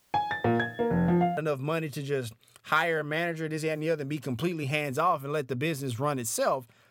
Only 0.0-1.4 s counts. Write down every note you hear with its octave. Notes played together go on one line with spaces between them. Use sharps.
G#5
A6
A#2
G#6
A#3
F1
F3
F5